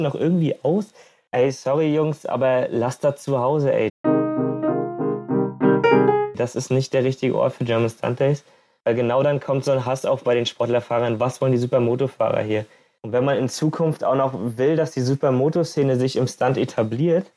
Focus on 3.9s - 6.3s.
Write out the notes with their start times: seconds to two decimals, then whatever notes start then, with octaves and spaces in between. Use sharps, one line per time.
4.04 C3 D#3 G#3 D#4
4.36 C3 D#3 G#3
4.63 D#4
4.67 C3 D#3 G#3 F4
4.98 C3 D#3 G#3
5.29 C3 D#3 G3
5.61 C3 D#3 G3
5.84 A#4
5.91 C3 D#3 G3 G#4
6.08 G#4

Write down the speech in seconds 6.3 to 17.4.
Das ist nicht der richtige Ort für German Stunt Days. Weil genau dann kommt so ein Hass auf bei den Sportlerfahrern. Was wollen die Supermoto-Fahrer hier? Und wenn man in Zukunft auch noch will, dass die Supermoto-Szene sich im Stunt etabliert,